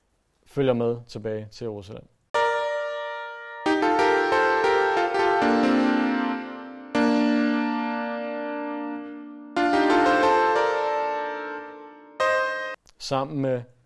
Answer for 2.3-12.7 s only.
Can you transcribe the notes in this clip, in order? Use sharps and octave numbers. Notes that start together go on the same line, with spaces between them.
A#4 D5
D#4 G4
F4 A4
G4 A#4
A4 C5
G4 A#4
F4 A4
G4
F4 A4
A#3 D4
C4
A#3 D4
D4 F4
D#4 G4
F4 A4
A4 C5
A4 C5
A#4 D5
C5 D#5